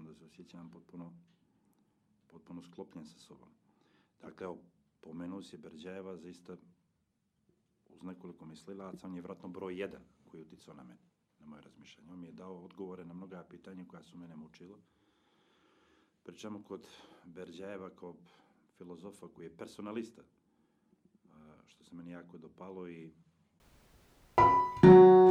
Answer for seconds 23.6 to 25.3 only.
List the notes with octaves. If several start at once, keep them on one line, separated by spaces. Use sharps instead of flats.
B5
F#3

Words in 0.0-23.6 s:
da se osjećam potpuno, potpuno sklopljen sa sobom. Dakle, evo, pomenuo si Berđajeva, zaista uz nekoliko mislilaca, on je vratno broj jedan koji je uticao na mene, na moje razmišljanje. On mi je dao odgovore na mnoga pitanja koja su mene mučila. Pričamo kod Berđajeva kao filozofa koji je personalista, što se meni jako dopalo i